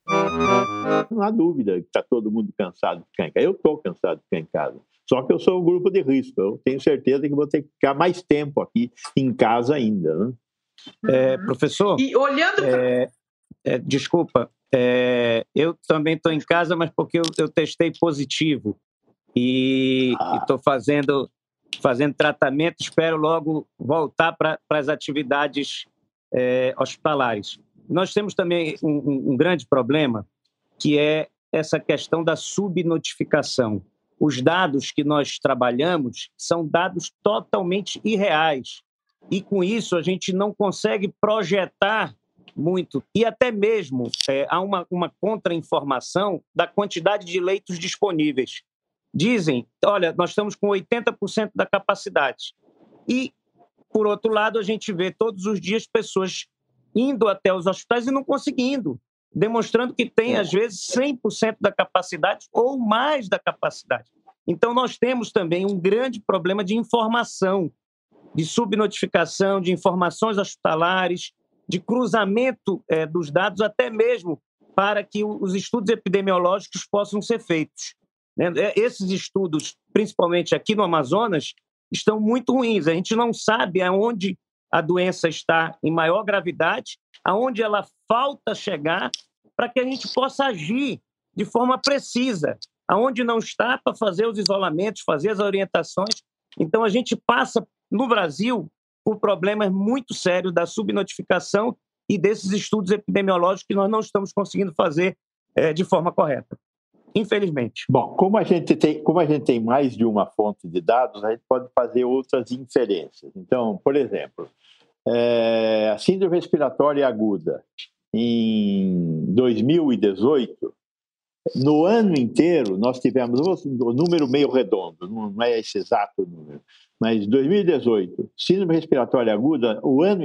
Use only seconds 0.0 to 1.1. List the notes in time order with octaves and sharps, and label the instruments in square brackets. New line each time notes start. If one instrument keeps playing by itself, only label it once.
[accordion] E3 G3 D6
E2 D#6
D#6
B2 G3 D6
G#2
D#3 G#3 C4
D#6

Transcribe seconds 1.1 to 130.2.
não há dúvida que está todo mundo cansado de ficar em casa. Eu estou cansado de ficar em casa. Só que eu sou um grupo de risco. Eu tenho certeza que vou ter que ficar mais tempo aqui em casa ainda. Né? É, professor. E olhando. É, é, desculpa, é, eu também estou em casa, mas porque eu, eu testei positivo e estou ah. fazendo, fazendo tratamento. Espero logo voltar para as atividades é, hospitalares. Nós temos também um, um grande problema, que é essa questão da subnotificação. Os dados que nós trabalhamos são dados totalmente irreais. E com isso a gente não consegue projetar muito. E até mesmo é, há uma, uma contra-informação da quantidade de leitos disponíveis dizem: olha, nós estamos com 80% da capacidade. E por outro lado, a gente vê todos os dias pessoas indo até os hospitais e não conseguindo, demonstrando que tem, às vezes, 100% da capacidade ou mais da capacidade. Então, nós temos também um grande problema de informação, de subnotificação, de informações hospitalares, de cruzamento é, dos dados, até mesmo para que os estudos epidemiológicos possam ser feitos. Né? É, esses estudos, principalmente aqui no Amazonas, estão muito ruins. A gente não sabe aonde a doença está em maior gravidade, aonde ela falta chegar, para que a gente possa agir de forma precisa, aonde não está para fazer os isolamentos, fazer as orientações. Então a gente passa no Brasil por problemas muito sérios da subnotificação e desses estudos epidemiológicos que nós não estamos conseguindo fazer é, de forma correta infelizmente. Bom, como a gente tem, como a gente tem mais de uma fonte de dados, a gente pode fazer outras inferências. Então, por exemplo, é, a síndrome respiratória aguda em 2018, no ano inteiro nós tivemos um número meio redondo, não é esse exato número, mas 2018, síndrome respiratória aguda, o ano